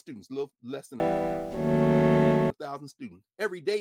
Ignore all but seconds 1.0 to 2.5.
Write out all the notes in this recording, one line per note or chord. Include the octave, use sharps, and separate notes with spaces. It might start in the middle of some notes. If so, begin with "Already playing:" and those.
Already playing: E3 G3 B3
D#2 D#3 F#3 A3 C#4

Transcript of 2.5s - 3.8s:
a thousand students. Every day